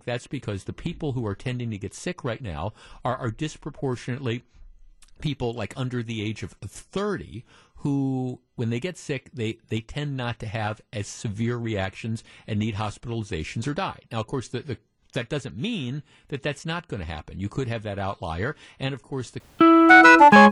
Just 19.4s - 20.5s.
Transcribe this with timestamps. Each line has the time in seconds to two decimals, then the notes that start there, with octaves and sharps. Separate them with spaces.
19.61 E4
19.90 F#5
20.04 B4 E6
20.20 D4
20.32 G#3 C#5 G#5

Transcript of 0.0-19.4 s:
that's because the people who are tending to get sick right now are, are disproportionately people like under the age of 30 who when they get sick they, they tend not to have as severe reactions and need hospitalizations or die now of course the, the that doesn't mean that that's not going to happen. You could have that outlier. And of course, the